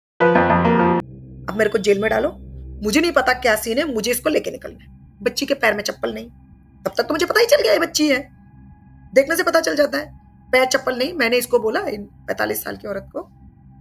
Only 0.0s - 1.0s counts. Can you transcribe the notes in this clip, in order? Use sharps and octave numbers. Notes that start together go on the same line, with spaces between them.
F3 B4
F2
F2
A#3
F3